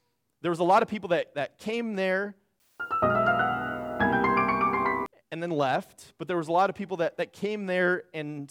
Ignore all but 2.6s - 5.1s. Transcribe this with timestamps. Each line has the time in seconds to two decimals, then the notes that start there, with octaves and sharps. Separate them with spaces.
2.80 F6
2.91 E6
3.02 B1 B2 G#3 D#5 D#6
3.10 F6
3.15 E5 E6
3.26 F5 F6
3.39 F#5 F#6
4.00 C2 B2 G3 A#3 G#5 G#6
4.12 G5 G6
4.24 C6 C7
4.36 D6 D7
4.48 C#6 C#7
4.61 D6 D7
4.73 C6 C7
4.85 B5 B6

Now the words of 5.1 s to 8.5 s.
and then left, but there was a lot of people that, that came there and